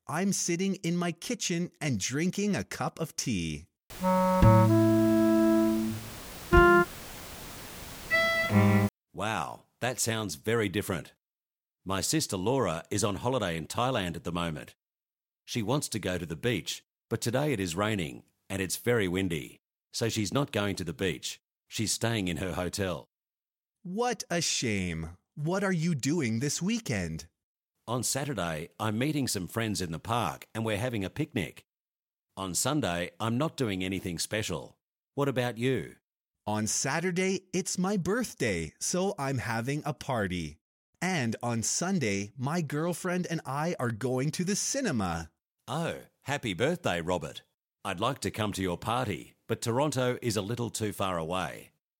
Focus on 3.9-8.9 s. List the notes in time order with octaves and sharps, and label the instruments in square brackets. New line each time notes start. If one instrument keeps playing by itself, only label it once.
[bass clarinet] F#3
[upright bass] A2 [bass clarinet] F#3
[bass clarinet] E4
[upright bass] E3 G3 [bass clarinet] F4
[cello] E5
G#2 G3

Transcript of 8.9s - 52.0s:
Wow, that sounds very different. My sister Laura is on holiday in Thailand at the moment. She wants to go to the beach, but today it is raining and it's very windy, so she's not going to the beach. She's staying in her hotel. What a shame. What are you doing this weekend? On Saturday, I'm meeting some friends in the park and we're having a picnic. On Sunday, I'm not doing anything special. What about you? On Saturday, it's my birthday, so I'm having a party. And on Sunday, my girlfriend and I are going to the cinema. Oh, happy birthday, Robert. I'd like to come to your party, but Toronto is a little too far away.